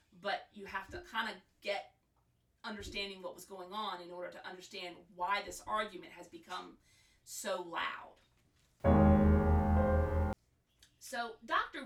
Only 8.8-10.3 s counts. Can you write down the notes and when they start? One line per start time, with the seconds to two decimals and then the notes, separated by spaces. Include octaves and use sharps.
8.84 E1 D#2 D#3 G#3 C#5
9.76 C5